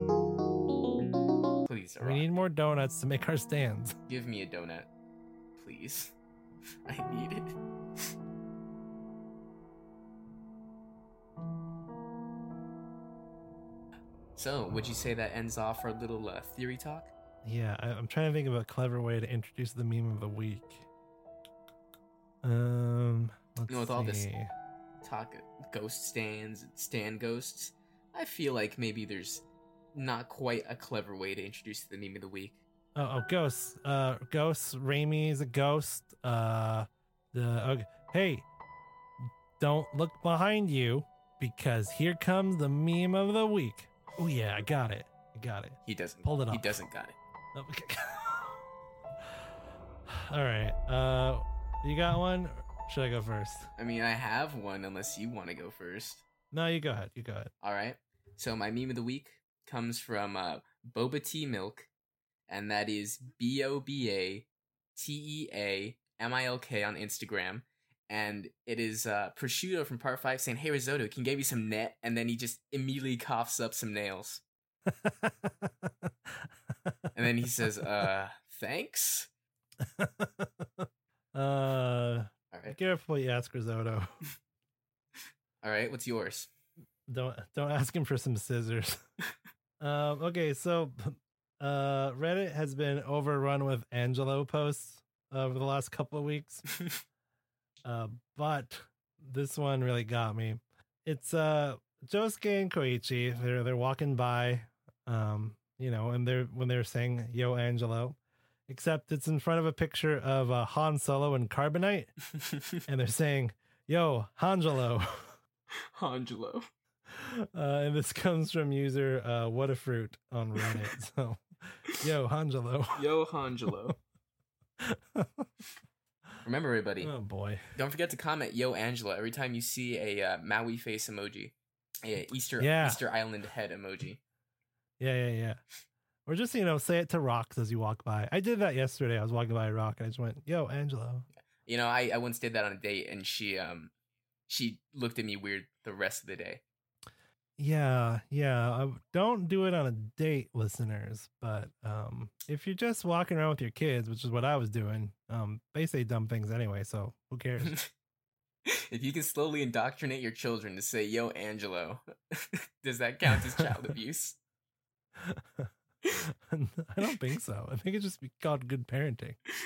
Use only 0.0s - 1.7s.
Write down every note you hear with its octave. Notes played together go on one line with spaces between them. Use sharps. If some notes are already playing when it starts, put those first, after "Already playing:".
Already playing: F2 D#3 F#3 F#4 A#4
F4 G#4
D#4 F#4
A#3 C#4
B3
B2 F#3
C#4 F4
D#4 F#4
C#4 F4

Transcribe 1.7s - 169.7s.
Please, We need more donuts to make our stands. give me a donut, please. I need it. So, would you say that ends off our little uh, theory talk? Yeah, I, I'm trying to think of a clever way to introduce the meme of the week. Um, let's know, with all this- see. Talk ghost stands, stand ghosts. I feel like maybe there's not quite a clever way to introduce the meme of the week. Oh, oh, ghosts. Uh, ghosts. Reimi is a ghost. Uh, the okay. hey, don't look behind you because here comes the meme of the week. Oh yeah, I got it. I got it. He doesn't. Pulled it up. He doesn't got it. Oh, Okay. All right. Uh, you got one? Should I go first? I mean, I have one unless you want to go first. No, you go ahead. You go ahead. All right. So my meme of the week comes from uh, Boba Tea Milk, and that is B O B A T E A M I L K on Instagram. And it is uh, prosciutto from part five saying, "Hey risotto, can you give me some net?" And then he just immediately coughs up some nails, and then he says, "Uh, thanks." uh, All be careful what you ask risotto. all right. What's yours? Don't don't ask him for some scissors. Um, okay, so uh, Reddit has been overrun with Angelo posts over the last couple of weeks. Uh, but this one really got me. It's uh Josuke and Koichi. They're they're walking by, um, you know, and they're when they're saying "Yo, Angelo," except it's in front of a picture of uh, Han Solo and Carbonite, and they're saying "Yo, Hangelo." Angelo. Uh, and this comes from user uh, What a Fruit on Reddit. So, yo, Angelo. Yo, Angelo. Remember, everybody. Oh boy. Don't forget to comment "Yo Angela" every time you see a uh, moai face emoji, a Easter Yeah. Easter Island head emoji. Yeah, yeah, yeah. Or just you know, say it to rocks as you walk by. I did that yesterday. I was walking by a rock and I just went, "Yo, Angelo." You know, I, I once did that on a date, and she um she looked at me weird the rest of the day. Yeah, yeah. I, don't do it on a date, listeners. But um, if you're just walking around with your kids, which is what I was doing, um, they say dumb things anyway. So who cares? if you can slowly indoctrinate your children to say "Yo Angelo," does that count as child abuse? I don't think so. I think it just be called good parenting.